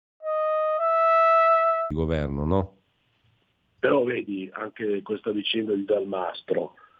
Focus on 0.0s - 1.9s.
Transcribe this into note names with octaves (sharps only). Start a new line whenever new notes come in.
D#5
E5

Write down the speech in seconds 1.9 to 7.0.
governo, no? Però vedi anche questa vicenda di Dalmastro,